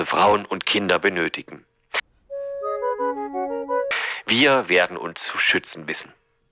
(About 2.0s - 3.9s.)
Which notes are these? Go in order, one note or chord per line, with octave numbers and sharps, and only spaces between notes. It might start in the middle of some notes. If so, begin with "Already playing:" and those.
C#5
G#4 D#5 D#6
B4 B5
C#4 B4 B5
G#4 G#5
F#4 C#5 F#5
A#4 A#5
B4 C#5 B5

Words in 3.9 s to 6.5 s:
Wir werden uns zu schützen wissen.